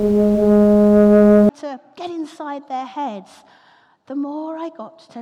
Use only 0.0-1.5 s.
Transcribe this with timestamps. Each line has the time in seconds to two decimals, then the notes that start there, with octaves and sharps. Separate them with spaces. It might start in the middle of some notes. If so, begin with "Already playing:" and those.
Already playing: G#3
0.37 G#3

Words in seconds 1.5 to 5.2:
to get inside their heads, the more I got to